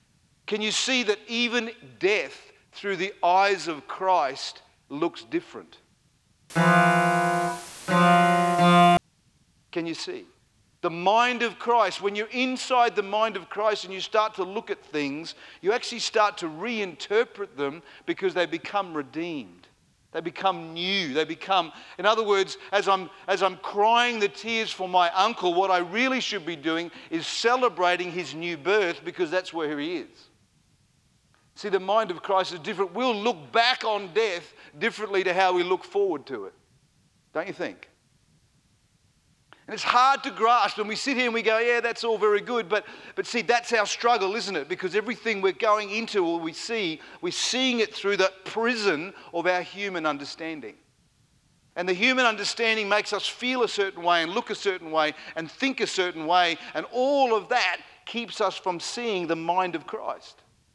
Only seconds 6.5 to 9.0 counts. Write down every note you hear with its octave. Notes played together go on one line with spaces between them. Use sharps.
E3 F3
F3 F#3
F3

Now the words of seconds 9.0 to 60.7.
Can you see? The mind of Christ, when you're inside the mind of Christ and you start to look at things, you actually start to reinterpret them because they become redeemed. They become new. They become, in other words, as I'm, as I'm crying the tears for my uncle, what I really should be doing is celebrating his new birth because that's where he is. See, the mind of Christ is different. We'll look back on death differently to how we look forward to it. Don't you think? And it's hard to grasp And we sit here and we go, yeah, that's all very good. But, but see, that's our struggle, isn't it? Because everything we're going into or we see, we're seeing it through the prison of our human understanding. And the human understanding makes us feel a certain way and look a certain way and think a certain way. And all of that keeps us from seeing the mind of Christ,